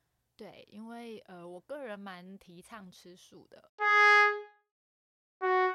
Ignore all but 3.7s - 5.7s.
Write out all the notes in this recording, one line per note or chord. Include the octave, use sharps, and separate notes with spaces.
G#4
F#4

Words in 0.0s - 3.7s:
对，因为呃，我个人蛮提倡吃素的。